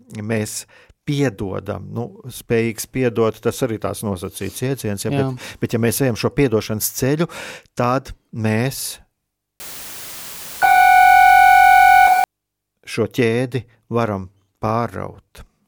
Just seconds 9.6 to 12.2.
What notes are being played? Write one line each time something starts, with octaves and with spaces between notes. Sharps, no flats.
F#5 G5 F#6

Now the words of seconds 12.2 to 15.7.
šo ķēdi varam pāraut.